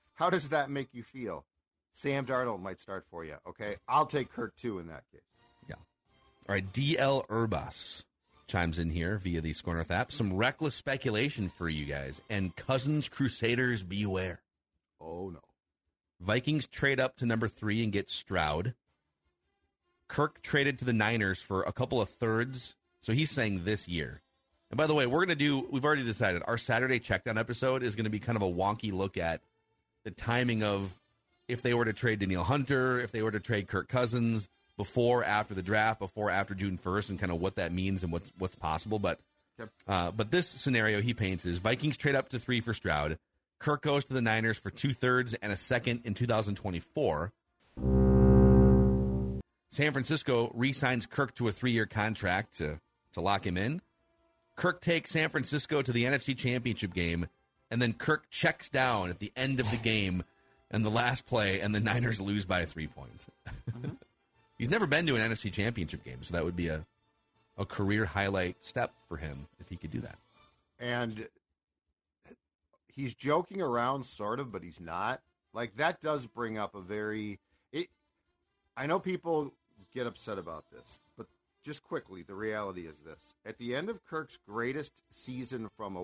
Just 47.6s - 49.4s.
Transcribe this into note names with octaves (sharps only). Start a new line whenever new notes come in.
C2 A#2